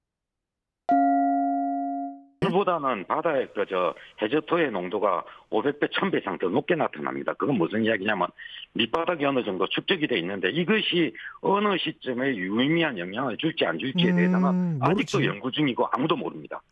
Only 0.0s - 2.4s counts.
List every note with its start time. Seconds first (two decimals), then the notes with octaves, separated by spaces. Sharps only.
0.89 C#4 F5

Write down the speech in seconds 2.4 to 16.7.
물보다는 바다의 그저 해저토의 농도가 500배, 1000배 이상 더 높게 나타납니다. 그건 무슨 이야기냐면 밑바닥이 어느 정도 축적이 돼 있는데 이것이 어느 시점에 유의미한 영향을 줄지 안 줄지에 음, 대해서는 아직도 연구 중이고 아무도 모릅니다.